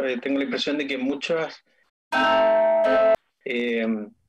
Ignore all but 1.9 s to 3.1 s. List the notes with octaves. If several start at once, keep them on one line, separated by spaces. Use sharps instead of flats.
A3 C4 D#4
A3 C4 D#4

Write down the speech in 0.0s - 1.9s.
Eh, tengo la impresión de que muchos